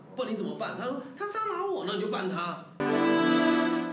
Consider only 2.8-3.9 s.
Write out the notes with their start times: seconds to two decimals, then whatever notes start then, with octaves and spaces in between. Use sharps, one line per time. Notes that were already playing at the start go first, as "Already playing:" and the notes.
Already playing: D3 G3 B3 D4
2.90 E4
3.19 F3 B3 D4